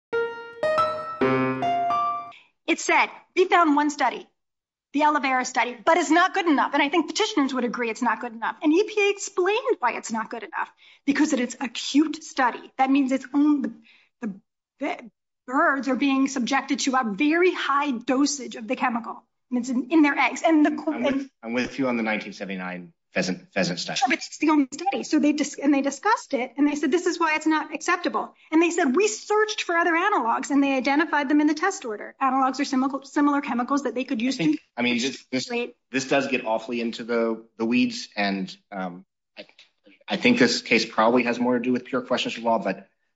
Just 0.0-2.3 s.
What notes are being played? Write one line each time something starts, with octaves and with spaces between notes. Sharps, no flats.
A#4
D#5
E6
C3
F5
D6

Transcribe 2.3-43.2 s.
It said, we found one study, the Elovaara study, but it's not good enough. And I think petitioners would agree it's not good enough. And EPA explained why it's not good enough, because it's a acute study. That means it's own the the birds are being subjected to a very high dosage of the chemical It's in their eggs. And the cool I'm with you on the 1979 pheasant study. But It's the only study. And they discussed it, and they said, this is why it's not acceptable. And they said, we searched for other analogs, and they identified them in the test order. Analogs are similar chemicals that they could use. I mean, this does get awfully into the weeds, and um, I think this case probably has more to do with pure questions of law, but